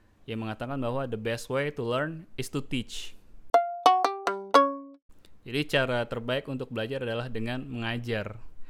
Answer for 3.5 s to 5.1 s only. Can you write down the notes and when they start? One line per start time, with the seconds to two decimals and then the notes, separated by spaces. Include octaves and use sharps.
3.54 F5
3.86 F#4
4.04 G4
4.27 G3
4.54 C#4 C#5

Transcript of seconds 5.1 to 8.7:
Jadi cara terbaik untuk belajar adalah dengan mengajar.